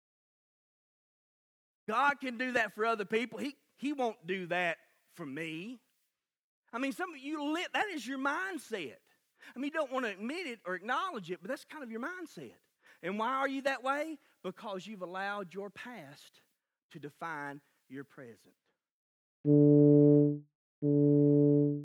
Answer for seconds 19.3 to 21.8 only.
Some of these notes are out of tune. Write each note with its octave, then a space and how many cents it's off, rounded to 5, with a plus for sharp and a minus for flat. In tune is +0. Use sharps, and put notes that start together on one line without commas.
D3 -5
D3 -20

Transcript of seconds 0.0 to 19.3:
God can do that for other people. He, he won't do that for me. I mean, some of you lit, that is your mindset. I mean, you don't want to admit it or acknowledge it, but that's kind of your mindset. And why are you that way? Because you've allowed your past to define your present.